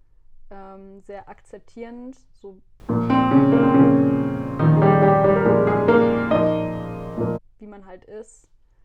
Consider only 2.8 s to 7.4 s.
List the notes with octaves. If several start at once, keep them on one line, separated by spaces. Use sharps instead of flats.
A#2 F3 A#3
C4
C#3 C#4
A#3
C4
A#2 C#3 F3 A#3 C#4
A#2 D#3 F3 A#3 D#4
G#4
G3 G4
G3 G4
G3 G4
A#4
A#2 F3 G#3 A#3 G#4
G#3 G#4
A#3 A#4
A#2 F3 A#3 D#4 D#5
A#2 F3 A#3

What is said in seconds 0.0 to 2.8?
ähm, sehr akzeptierend, so